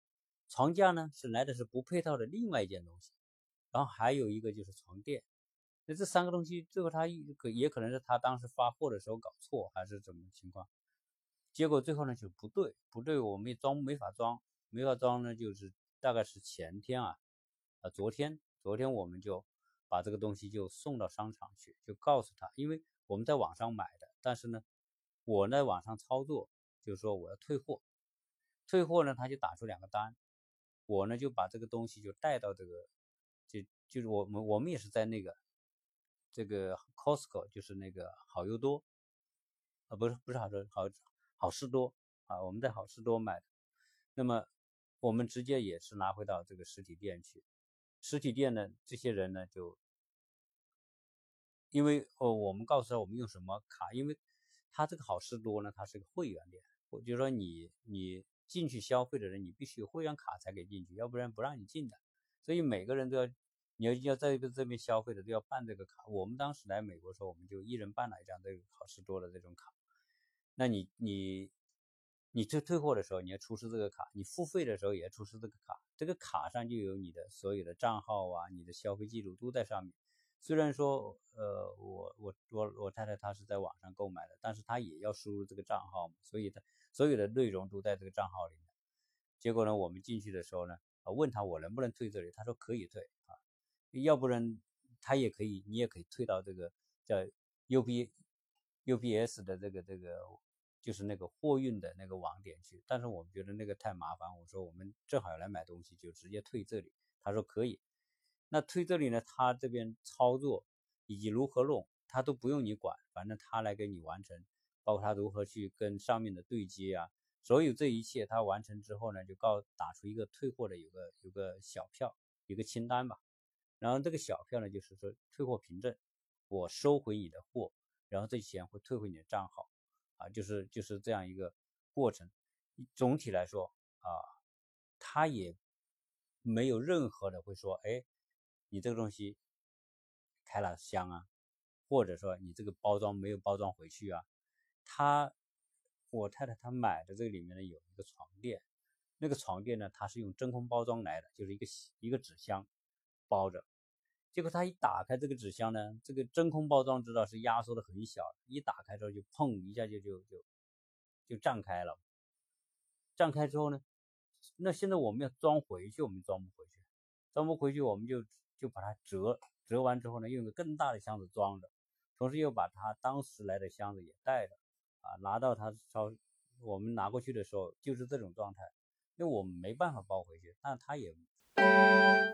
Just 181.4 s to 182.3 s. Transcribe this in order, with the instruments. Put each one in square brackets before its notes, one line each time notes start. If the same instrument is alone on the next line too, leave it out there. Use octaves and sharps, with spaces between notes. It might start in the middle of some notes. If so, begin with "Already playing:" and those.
[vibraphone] G3 C#5 B5 [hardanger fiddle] A3 [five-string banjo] G4 [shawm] G5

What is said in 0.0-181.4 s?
床架呢是来的是不配套的另外一件东西，然后还有一个就是床垫，那这三个东西最后他可也可能是他当时发货的时候搞错还是怎么情况，结果最后呢就不对，不对，我们也装没法装，没法装呢，就是大概是前天啊。啊，昨天昨天我们就把这个东西就送到商场去，就告诉他，因为我们在网上买的，但是呢，我呢网上操作，就是说我要退货，退货呢，他就打出两个单，我呢就把这个东西就带到这个，就就是我们我们也是在那个 这个 Costco，就是那个好又多，啊不是不是好多好好事多啊，我们在好事多买的，那么我们直接也是拿回到这个实体店去。实体店呢，这些人呢，就因为哦，我们告诉他我们用什么卡，因为他这个好事多呢，它是个会员店，我就说你你进去消费的人，你必须有会员卡才给进去，要不然不让你进的。所以每个人都要，你要要在这边消费的都要办这个卡。我们当时来美国时候，我们就一人办了一张这个好事多的这种卡。那你你。你退退货的时候，你要出示这个卡；你付费的时候也要出示这个卡。这个卡上就有你的所有的账号啊，你的消费记录都在上面。虽然说，呃，我我我我太太她是在网上购买的，但是她也要输入这个账号嘛，所以她所有的内容都在这个账号里面。结果呢，我们进去的时候呢，啊，问他我能不能退这里，他说可以退啊，要不然他也可以，你也可以退到这个叫 U B U B S 的这个这个。就是那个货运的那个网点去，但是我们觉得那个太麻烦。我说我们正好要来买东西，就直接退这里。他说可以。那退这里呢，他这边操作以及如何弄，他都不用你管，反正他来给你完成，包括他如何去跟上面的对接啊，所有这一切他完成之后呢，就告打出一个退货的有个有个小票，一个清单吧。然后这个小票呢，就是说退货凭证，我收回你的货，然后这钱会退回你的账号，啊，就是就是这样一个过程。总体来说啊，他也没有任何的会说，哎，你这个东西开了箱啊，或者说你这个包装没有包装回去啊。他我太太她买的这个里面呢有一个床垫，那个床垫呢它是用真空包装来的，就是一个一个纸箱包着。结果他一打开这个纸箱呢，这个真空包装知道是压缩的很小，一打开之后就砰一下就就就就胀开了。胀开之后呢，那现在我们要装回去，我们装不回去，装不回去，我们就就把它折折完之后呢，用一个更大的箱子装着，同时又把他当时来的箱子也带着，啊，拿到他超我们拿过去的时候就是这种状态，因为我们没办法包回去，但他也。